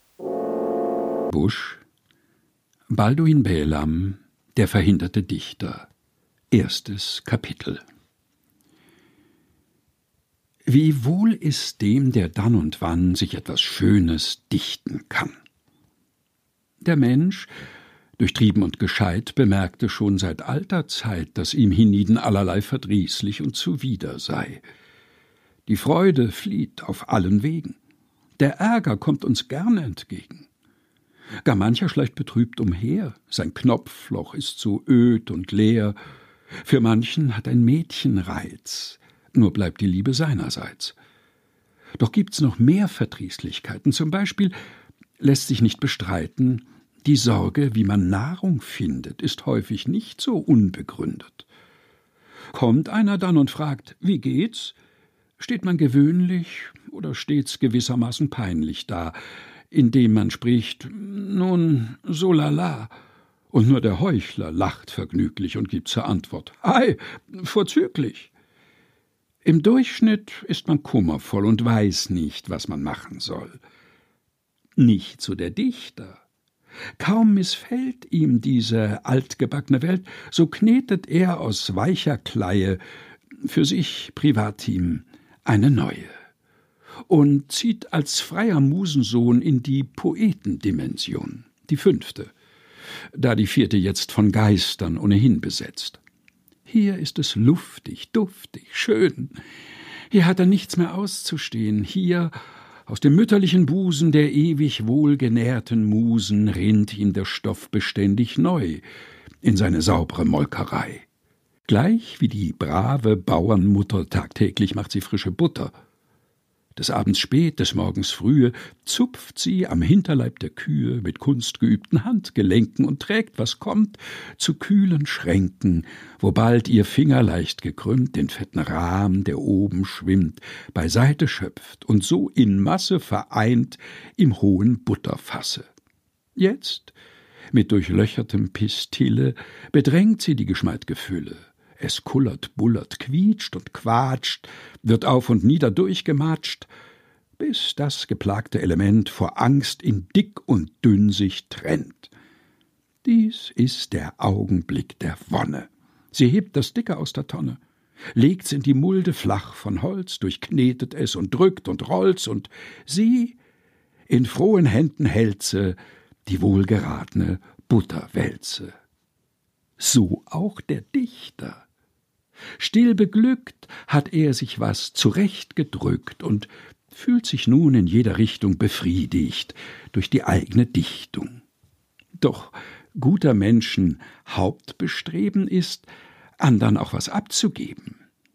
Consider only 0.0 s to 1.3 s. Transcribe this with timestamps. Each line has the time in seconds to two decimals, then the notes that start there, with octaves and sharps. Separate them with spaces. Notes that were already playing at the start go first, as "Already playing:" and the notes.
0.20 A#2 F3 A3 C#4 F#4